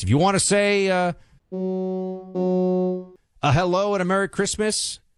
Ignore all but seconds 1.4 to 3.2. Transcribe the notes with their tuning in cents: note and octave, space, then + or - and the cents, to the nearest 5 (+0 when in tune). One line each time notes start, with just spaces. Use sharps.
F#3 +15
F#3 -20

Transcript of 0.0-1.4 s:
If you want to say uh,